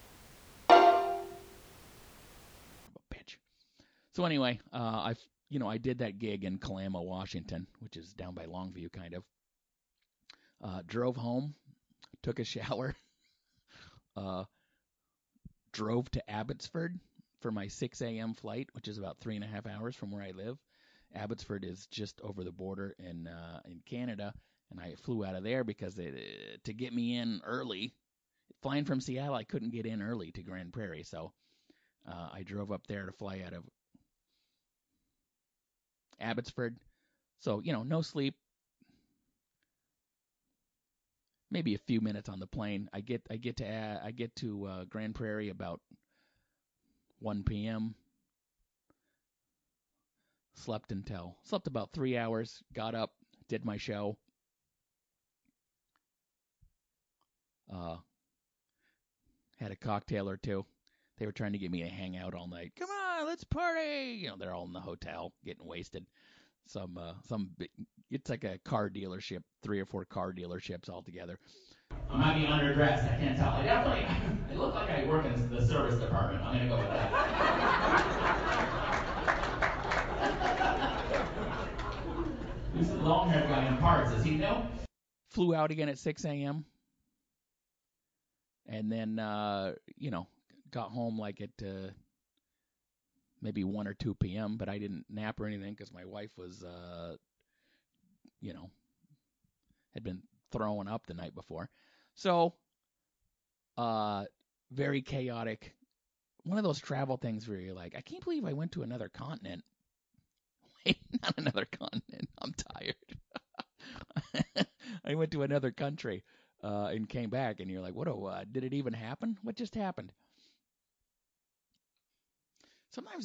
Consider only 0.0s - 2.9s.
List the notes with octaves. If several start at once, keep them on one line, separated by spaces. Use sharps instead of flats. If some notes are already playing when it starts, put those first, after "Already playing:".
F4 G4 F5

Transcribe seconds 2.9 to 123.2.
of a bitch. So anyway, uh, I, you know, I did that gig in Kalama, Washington, which is down by Longview, kind of. Uh, drove home, took a shower, uh, drove to Abbotsford, for my 6 a.m. flight, which is about three and a half hours from where I live. Abbotsford is just over the border in uh, in Canada, and I flew out of there because they, to get me in early, flying from Seattle, I couldn't get in early to Grande Prairie, so uh, I drove up there to fly out of Abbotsford. So you know, no sleep, maybe a few minutes on the plane. I get I get to uh, I get to uh, Grande Prairie about 1 p.m. Slept until slept about three hours. Got up, did my show. Uh, had a cocktail or two. They were trying to get me to hang out all night. Come on, let's party. You know, they're all in the hotel getting wasted. Some uh, some it's like a car dealership, three or four car dealerships all together. I might be underdressed. I can't tell. I definitely I look like I work in the service department. I'm gonna go with that. Who's the long-haired guy in parts? Does he know? Flew out again at 6 a.m. And then, uh, you know, got home like at uh, maybe 1 or 2 p.m., but I didn't nap or anything because my wife was, uh, you know, had been throwing up the night before. So, uh, very chaotic. One of those travel things where you're like, I can't believe I went to another continent. Wait, not another continent. I'm tired. I went to another country uh, and came back, and you're like, what? Oh, uh, did it even happen? What just happened? Sometimes